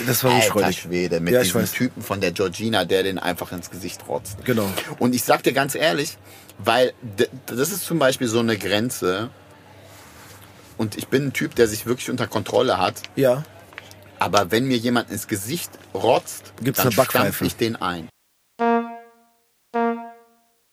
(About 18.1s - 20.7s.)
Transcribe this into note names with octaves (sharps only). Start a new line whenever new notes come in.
A#3
A#3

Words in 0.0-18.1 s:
Das war nicht Alter. Schwede, mit Ja, diesem weiß. Typen von der Georgina, der den einfach ins Gesicht rotzt. Genau. Und ich sag dir ganz ehrlich, weil das ist zum Beispiel so eine Grenze. Und ich bin ein Typ, der sich wirklich unter Kontrolle hat. ja, Aber wenn mir jemand ins Gesicht rotzt, Gibt's dann stampfe ich den ein.